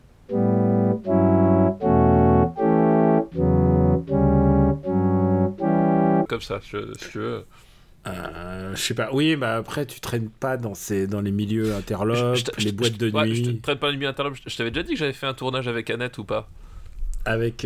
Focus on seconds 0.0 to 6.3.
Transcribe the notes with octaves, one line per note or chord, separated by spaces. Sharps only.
A2 G3 B3
G2 F#3 C#4 E4
E2 B2 A3 C#4 F#4
E3 A3 C#4 G4
E2 C#3 F#3 B3
D2 C#3 G3 C#4
G2 F#3 C#4
E3 G3 C#4 G4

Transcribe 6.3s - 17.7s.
comme ça. Je, si tu veux. Euh, je sais pas. Oui, bah après, tu traînes pas dans, ces, dans les milieux interlopes, Je- je- les je- boîtes de ouais, nuit. Je te traite pas les milieux interlopes. Je, t'avais déjà dit que j'avais fait un tournage avec Annette ou pas Avec.